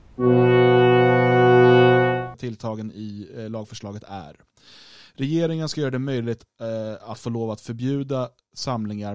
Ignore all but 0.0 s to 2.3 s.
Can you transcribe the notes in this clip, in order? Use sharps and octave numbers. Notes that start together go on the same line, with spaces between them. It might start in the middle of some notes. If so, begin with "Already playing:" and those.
B2 F3 F#4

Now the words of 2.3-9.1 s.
tilltagen i lagförslaget är Regeringen ska göra det möjligt eh, att få lov att förbjuda samlingar